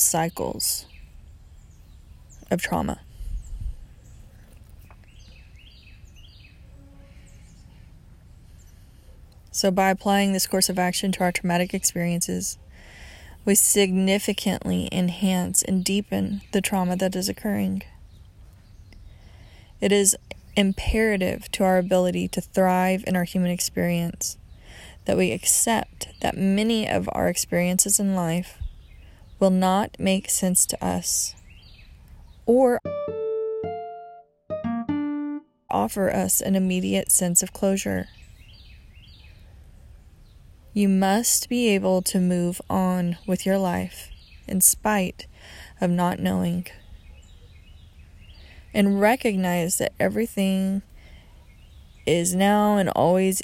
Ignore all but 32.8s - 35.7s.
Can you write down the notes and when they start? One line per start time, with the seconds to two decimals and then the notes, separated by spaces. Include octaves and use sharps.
32.85 D5
33.08 A4
33.63 F5
34.50 D#5
34.64 A#3
34.89 D4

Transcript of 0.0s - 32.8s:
cycles of trauma. So, by applying this course of action to our traumatic experiences, we significantly enhance and deepen the trauma that is occurring. It is imperative to our ability to thrive in our human experience that we accept that many of our experiences in life will not make sense to us or